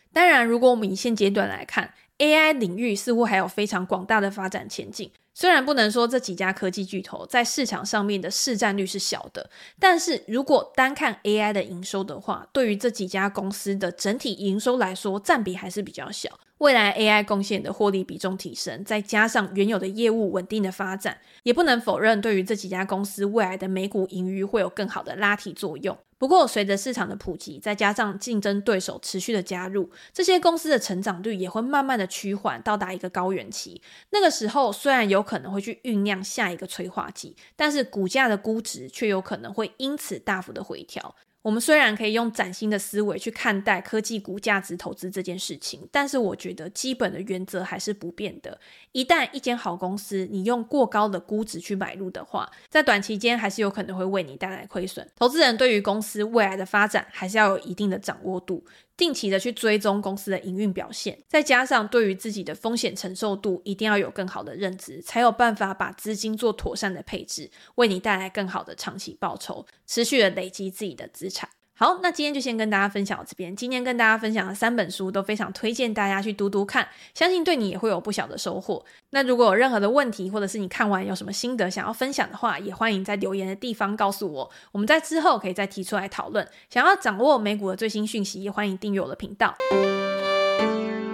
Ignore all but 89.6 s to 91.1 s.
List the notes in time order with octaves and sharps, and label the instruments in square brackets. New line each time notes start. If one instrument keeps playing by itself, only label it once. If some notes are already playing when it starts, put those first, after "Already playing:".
Already playing: [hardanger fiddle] C5
[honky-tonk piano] G3 G4
[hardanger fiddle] D5
D5
[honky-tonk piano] A3 A4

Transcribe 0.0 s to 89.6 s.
当然，如果我们以现阶段来看，AI 领域似乎还有非常广大的发展前景。虽然不能说这几家科技巨头在市场上面的市占率是小的，但是如果单看 AI 的营收的话，对于这几家公司的整体营收来说，占比还是比较小。未来 AI 贡献的获利比重提升，再加上原有的业务稳定的发展，也不能否认对于这几家公司未来的美股盈余会有更好的拉提作用。不过，随着市场的普及，再加上竞争对手持续的加入，这些公司的成长率也会慢慢的趋缓，到达一个高原期。那个时候，虽然有可能会去酝酿下一个催化剂，但是股价的估值却有可能会因此大幅的回调。我们虽然可以用崭新的思维去看待科技股价值投资这件事情，但是我觉得基本的原则还是不变的。一旦一间好公司你用过高的估值去买入的话，在短期间还是有可能会为你带来亏损。投资人对于公司未来的发展还是要有一定的掌握度。定期的去追踪公司的营运表现，再加上对于自己的风险承受度一定要有更好的认知，才有办法把资金做妥善的配置，为你带来更好的长期报酬，持续的累积自己的资产。好，那今天就先跟大家分享到这边。今天跟大家分享的三本书都非常推荐大家去读读看，相信对你也会有不小的收获。那如果有任何的问题，或者是你看完有什么心得想要分享的话，也欢迎在留言的地方告诉我，我们在之后可以再提出来讨论。想要掌握美股的最新讯息，也欢迎订阅我的频道。